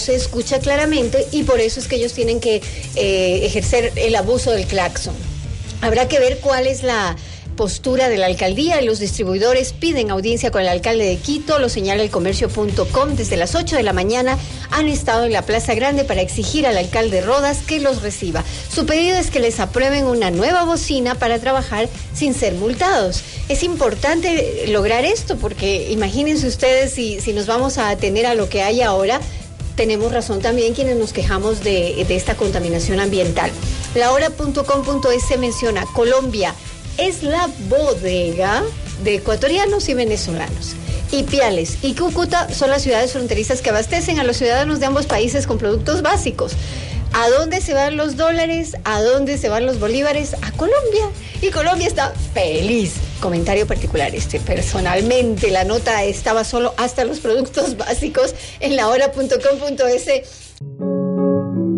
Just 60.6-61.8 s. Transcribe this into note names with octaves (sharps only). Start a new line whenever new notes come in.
C#3
F#3 C#4 G#4 C#5
C#3
F#3 C#4 G#4 C#5
A2
F#3 B3 E4